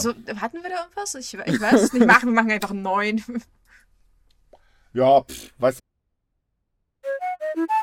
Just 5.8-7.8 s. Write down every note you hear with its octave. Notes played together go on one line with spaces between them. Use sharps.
C#5
F#5
D#5
E4
A5